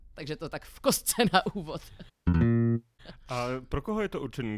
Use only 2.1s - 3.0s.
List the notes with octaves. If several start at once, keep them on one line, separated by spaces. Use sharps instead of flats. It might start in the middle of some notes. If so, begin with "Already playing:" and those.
F2
E2
A#2